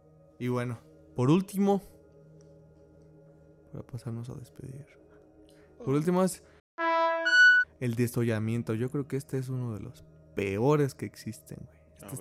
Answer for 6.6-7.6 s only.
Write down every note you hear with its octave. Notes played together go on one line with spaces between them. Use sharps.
E4
F#6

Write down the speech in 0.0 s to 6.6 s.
Y bueno, por último, para pasarnos a despedir. Por último es